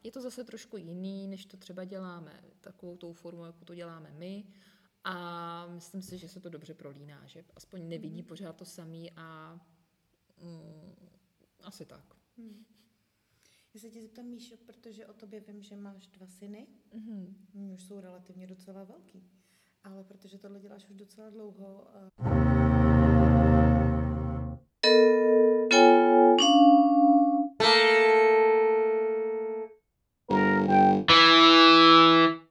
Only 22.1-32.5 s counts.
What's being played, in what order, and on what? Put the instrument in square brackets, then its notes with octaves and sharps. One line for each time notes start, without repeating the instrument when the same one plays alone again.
[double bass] D#2 C3
[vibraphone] B3 A4 A#4 D#5
B3 F4 A4 C#5 G5 G#5
C#4 D4 F5
[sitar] A3 A#3
[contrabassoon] G1 [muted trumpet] A#4
[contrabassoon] G1 [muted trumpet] G5
[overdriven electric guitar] E3